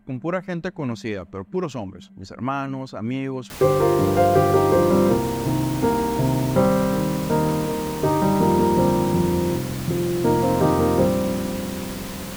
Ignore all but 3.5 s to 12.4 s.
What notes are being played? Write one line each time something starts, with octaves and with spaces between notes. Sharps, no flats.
G1 G4 C5
F4 A#4
G2 F3
C5 F5
G1 G4 C5
D#4 G4
G2 F3 G4 C5
G3 C4
C2 A#3
C3 D#3
C2 A#3
C3 D#3
D#2 G3 C4
D#3
D#2 A#3 D#4
D#3
G1 D#4 G4
G3
F2 F3 A#3
A#3
G1 G3 C4
F2 F3
F1
F2 F3
F1 A#3 D#4
C4 F4
F2 F3 D#4 G4
A#3
A#1 G3 C4